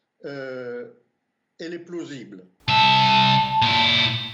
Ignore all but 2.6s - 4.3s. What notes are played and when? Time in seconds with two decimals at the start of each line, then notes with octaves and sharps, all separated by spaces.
2.68 C2 E5 A5
3.62 A#2 E4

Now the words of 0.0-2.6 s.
Euh, elle est plausible.